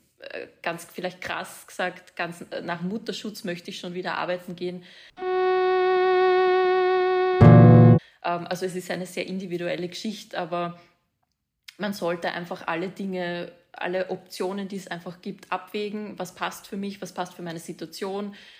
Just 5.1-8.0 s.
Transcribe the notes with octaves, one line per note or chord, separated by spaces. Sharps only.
F#4
A#2 D3 E3